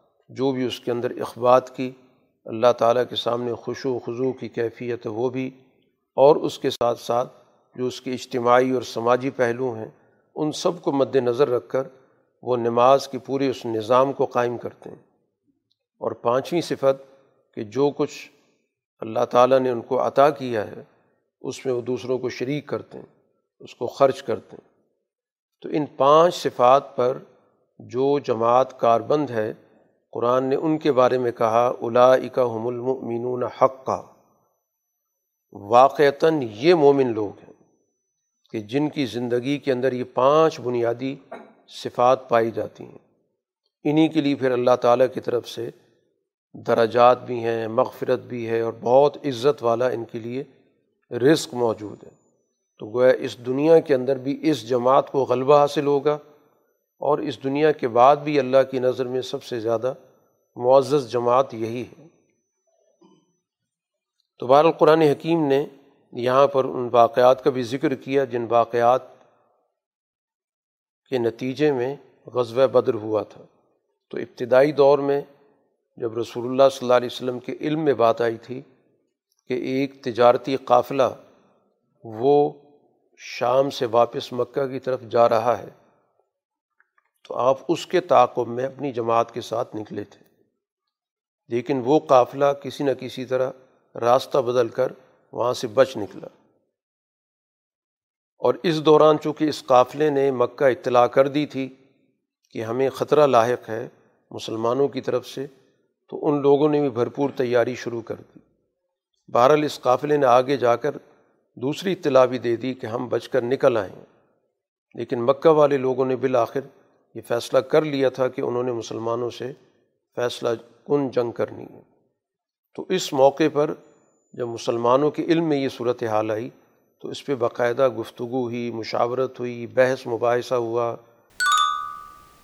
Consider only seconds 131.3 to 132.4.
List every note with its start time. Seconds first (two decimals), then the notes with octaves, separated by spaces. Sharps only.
131.40 F#6
131.46 D6
131.52 D#6
131.58 D6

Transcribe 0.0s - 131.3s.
جو بھی اس کے اندر اخبات کی اللہ تعالیٰ کے سامنے خوش و خضو کی کیفیت وہ بھی، اور اس کے ساتھ ساتھ جو اس کے اجتماعی اور سماجی پہلو ہیں، ان سب کو مد نظر رکھ کر وہ نماز کی پورے اس نظام کو قائم کرتے ہیں۔ اور پانچویں صفت کہ جو کچھ اللہ تعالیٰ نے ان کو عطا کیا ہے، اس میں وہ دوسروں کو شریک کرتے ہیں، اس کو خرچ کرتے ہیں۔ تو ان پانچ صفات پر جو جماعت کاربند ہے قرآن نے ان کے بارے میں کہا الا حم المینون حق کا واقعتاً یہ مومن لوگ ہیں کہ جن کی زندگی کے اندر یہ پانچ بنیادی صفات پائی جاتی ہیں۔ انہی کے لیے پھر اللہ تعالیٰ کی طرف سے درجات بھی ہیں، مغفرت بھی ہے اور بہت عزت والا ان کے لیے رزق موجود ہے۔ تو گویا اس دنیا کے اندر بھی اس جماعت کو غلبہ حاصل ہوگا۔ اور اس دنیا کے بعد بھی اللہ کی نظر میں سب سے زیادہ معزز جماعت یہی ہے۔ تو بہر القرآن حکیم نے یہاں پر ان واقعات کا بھی ذکر کیا، جن واقعات کے نتیجے میں غزوہ بدر ہوا تھا۔ تو ابتدائی دور میں جب رسول اللہ صلی اللہ علیہ وسلم کے علم میں بات آئی تھی کہ ایک تجارتی قافلہ وہ شام سے واپس مکہ کی طرف جا رہا ہے تو آپ اس کے تعاقب میں اپنی جماعت کے ساتھ نکلے تھے۔ لیکن وہ قافلہ کسی نہ کسی طرح راستہ بدل کر وہاں سے بچ نکلا۔ اور اس دوران چونکہ اس قافلے نے مکہ اطلاع کر دی تھی کہ ہمیں خطرہ لاحق ہے مسلمانوں کی طرف سے، تو ان لوگوں نے بھی بھرپور تیاری شروع کر دی۔ بہرحال اس قافلے نے آگے جا کر دوسری اطلاع بھی دے دی کہ ہم بچ کر نکل آئیں لیکن مکہ والے لوگوں نے بالآخر یہ فیصلہ کر لیا تھا کہ انہوں نے مسلمانوں سے فیصلہ کن جنگ کرنی ہے۔ تو اس موقع پر جب مسلمانوں کے علم میں یہ صورت حال آئی، تو اس پہ باقاعدہ گفتگو ہوئی، مشاورت ہوئی، بحث مباحثہ ہوا۔